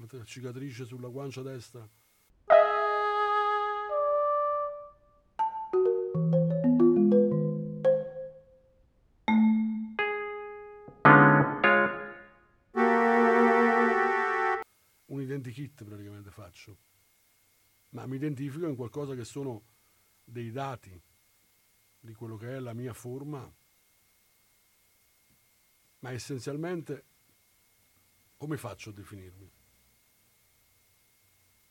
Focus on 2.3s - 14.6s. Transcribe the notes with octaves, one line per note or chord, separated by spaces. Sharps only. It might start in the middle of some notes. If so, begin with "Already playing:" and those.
G#4 D#5 E5
D5
A5
F#4
A#4
E3
C5
C#5
B3
F4
G#3
B4
D#3
C5
A3
G#4
D3 G#3 B3 C#4 D#4 F4
G#3 F4 C#5
A#3 F#4 G4 A4